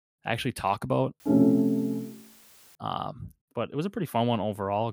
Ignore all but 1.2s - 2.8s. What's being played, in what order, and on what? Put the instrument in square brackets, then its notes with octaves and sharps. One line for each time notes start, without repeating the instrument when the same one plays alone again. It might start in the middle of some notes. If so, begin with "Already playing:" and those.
[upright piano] C3 F3 A3 C#4